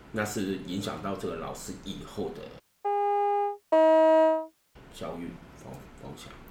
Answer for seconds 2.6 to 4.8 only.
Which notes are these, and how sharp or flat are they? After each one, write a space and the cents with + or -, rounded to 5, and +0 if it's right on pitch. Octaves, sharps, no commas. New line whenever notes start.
G#4 -35
D#4 +40